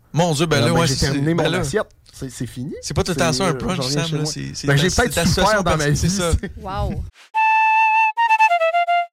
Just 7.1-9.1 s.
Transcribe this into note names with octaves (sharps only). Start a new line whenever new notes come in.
A5
A#5
A5
A5
F5
E5
F5
F5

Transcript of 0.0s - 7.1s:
Mon Dieu, ben Alors, là, ben, ouais, j'ai c'est- terminé ben mon là, assiette. C'est c'est fini. C'est pas tout C'est- ça, un reviens Sam. là, Ben, j'ai ta souffert situation dans ma vie. C'est ça. Wow.